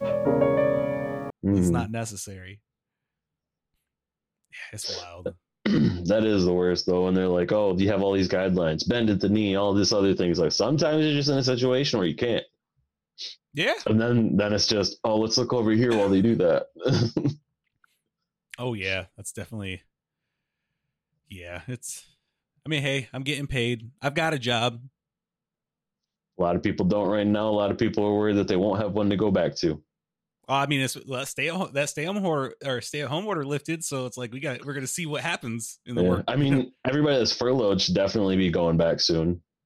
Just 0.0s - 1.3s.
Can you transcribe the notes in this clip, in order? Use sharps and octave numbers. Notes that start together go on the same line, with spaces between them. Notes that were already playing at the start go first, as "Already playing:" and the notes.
Already playing: E1 C#5
D5
E2 C#3 A#4
C#5
D5